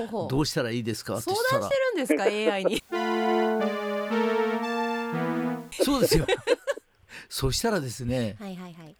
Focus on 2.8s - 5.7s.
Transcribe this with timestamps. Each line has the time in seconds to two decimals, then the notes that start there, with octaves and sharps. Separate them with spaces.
2.92 A3 F4 F#5 B5
3.59 G#3 D5
4.10 A3 A#3 A4 A#4
4.62 A5
5.12 E3 B3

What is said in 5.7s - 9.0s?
そうですよ。そしたらですねはいはいはい。